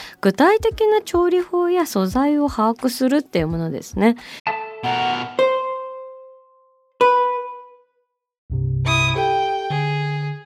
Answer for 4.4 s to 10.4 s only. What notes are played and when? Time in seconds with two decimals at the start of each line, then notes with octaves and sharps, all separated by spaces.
4.47 A4 E5 A5
4.84 B2 A#4 F#5
5.39 C5
7.01 B4
8.50 C2 G2 C3
8.85 E4 D#6
9.16 G4 A4 G5
9.70 D3 G#4